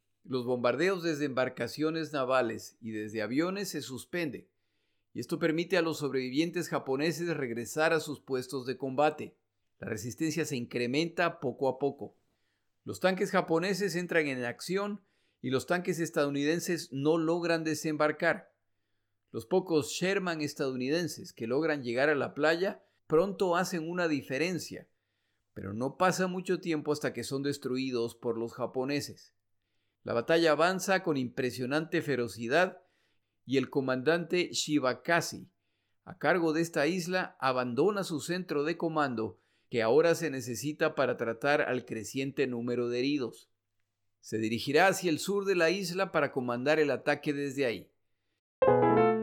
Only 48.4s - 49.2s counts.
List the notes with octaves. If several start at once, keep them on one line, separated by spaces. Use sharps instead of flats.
C5
B2 G#4 B4
E4 G#4
A3
F4 A4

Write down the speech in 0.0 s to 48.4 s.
los bombardeos desde embarcaciones navales y desde aviones se suspenden y esto permite a los sobrevivientes japoneses regresar a sus puestos de combate. La resistencia se incrementa poco a poco. Los tanques japoneses entran en acción y los tanques estadounidenses no logran desembarcar. Los pocos Sherman estadounidenses que logran llegar a la playa pronto hacen una diferencia, pero no pasa mucho tiempo hasta que son destruidos por los japoneses. La batalla avanza con impresionante ferocidad y el comandante Shibakashi, a cargo de esta isla, abandona su centro de comando que ahora se necesita para tratar al creciente número de heridos. Se dirigirá hacia el sur de la isla para comandar el ataque desde ahí.